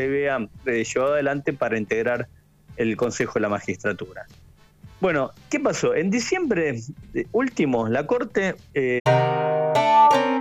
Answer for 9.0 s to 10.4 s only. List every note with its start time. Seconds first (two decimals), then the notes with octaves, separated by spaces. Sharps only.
9.06 C3 D#3 F#4 A#4
9.75 A3 D4
10.11 C4 C#4 A#4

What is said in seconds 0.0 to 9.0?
había eh, llevado adelante para integrar el Consejo de la Magistratura. Bueno, ¿qué pasó? En diciembre último, la Corte